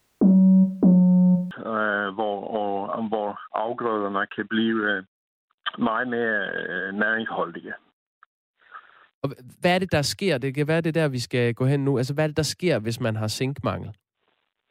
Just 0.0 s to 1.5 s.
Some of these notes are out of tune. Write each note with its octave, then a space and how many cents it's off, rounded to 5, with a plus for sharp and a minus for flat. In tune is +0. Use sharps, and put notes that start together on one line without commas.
F#3 +35
F#3 -35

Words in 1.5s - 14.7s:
øh, hvor, og, hvor afgrøderne kan blive øh, meget mere øh, næringsholdige. Og hvad er det, der sker? Det kan være det der, vi skal gå hen nu. Altså, hvad er det, der sker, hvis man har zinkmangel?